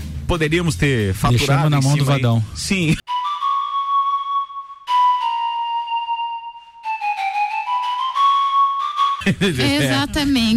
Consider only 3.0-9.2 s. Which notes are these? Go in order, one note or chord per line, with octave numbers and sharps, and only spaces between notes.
B5
D6
C#6
B5
A#5
A5
G#5
G5
G#5
A5
B5
B5
C6
C#6
D6
C#6